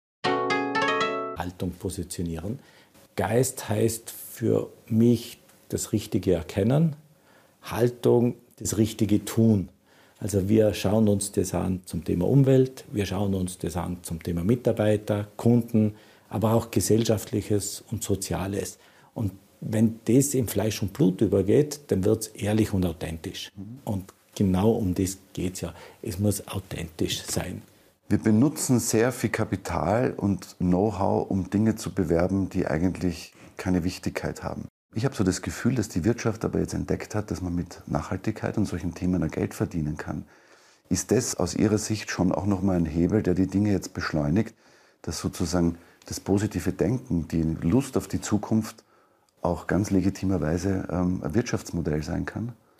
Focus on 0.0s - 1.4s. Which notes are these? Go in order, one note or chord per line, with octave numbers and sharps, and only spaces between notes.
B2 A3 C#4 F#4
G#4
A4
C#5
D#5
E5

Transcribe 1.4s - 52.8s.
Haltung positionieren. Geist heißt für mich das Richtige erkennen, Haltung das Richtige tun. Also wir schauen uns das an zum Thema Umwelt, wir schauen uns das an zum Thema Mitarbeiter, Kunden, aber auch gesellschaftliches und soziales. Und wenn das in Fleisch und Blut übergeht, dann wird es ehrlich und authentisch. Mhm. Und genau um das geht es ja. Es muss authentisch sein. Wir benutzen sehr viel Kapital und Know-how, um Dinge zu bewerben, die eigentlich keine Wichtigkeit haben. Ich habe so das Gefühl, dass die Wirtschaft aber jetzt entdeckt hat, dass man mit Nachhaltigkeit und solchen Themen Geld verdienen kann. Ist das aus Ihrer Sicht schon auch nochmal ein Hebel, der die Dinge jetzt beschleunigt, dass sozusagen das positive Denken, die Lust auf die Zukunft auch ganz legitimerweise ähm, ein Wirtschaftsmodell sein kann?